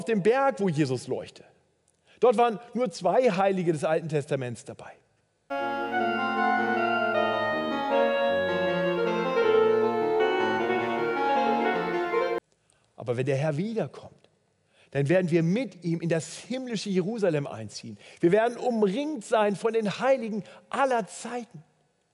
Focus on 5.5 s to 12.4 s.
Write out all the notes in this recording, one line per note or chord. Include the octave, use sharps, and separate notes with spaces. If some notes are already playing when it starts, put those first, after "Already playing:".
Already playing: C#4 F5
A#2
A#2
F#5
A3 F5
C4
A3 F#5
A#2
F#5
A3 F5
A3
A2 D#5
A2
D#2
C#4
A#3 C#5
A#3
F#2
F3
F3
F3
A#4
A3 C5
C4
A#4
A#2 A4
A#2
F4 A4
D#3
C4 F#4
A2
A#2 F4
F#4
A#2 F4
F#4
D#3 A#4
C#4
C#5
A#3 C5
A4
D#4 A4
F4
F#4
F3 A4
F4
F4 A#4
C5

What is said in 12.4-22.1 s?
Aber wenn der Herr wiederkommt, dann werden wir mit ihm in das himmlische Jerusalem einziehen. Wir werden umringt sein von den Heiligen aller Zeiten.